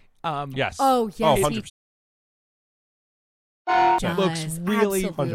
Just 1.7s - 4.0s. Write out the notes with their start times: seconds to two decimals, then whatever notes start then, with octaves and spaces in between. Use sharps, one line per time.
3.68 F4 F#5 A#5